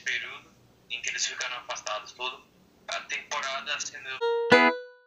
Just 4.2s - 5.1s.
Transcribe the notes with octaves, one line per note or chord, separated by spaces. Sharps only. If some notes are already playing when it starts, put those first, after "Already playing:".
Already playing: A#4
B3 E4 G#4 B4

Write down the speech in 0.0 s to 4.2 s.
período em que eles ficaram afastados, tudo a temporada sendo